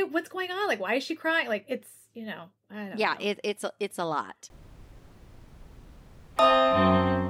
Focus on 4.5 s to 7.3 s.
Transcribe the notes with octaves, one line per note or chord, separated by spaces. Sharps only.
C4 E5 A5 D#6
F#2 C4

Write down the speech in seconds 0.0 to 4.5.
What's going on? Like why is she crying? Like it's you know. Yeah, it, it's a, it's a lot.